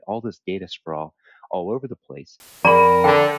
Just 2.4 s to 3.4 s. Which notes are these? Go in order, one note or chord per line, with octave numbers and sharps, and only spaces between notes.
F2 G#4 A#4 D5 A#5 B5
D3 G5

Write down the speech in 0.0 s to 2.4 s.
all this data sprawl all over the place.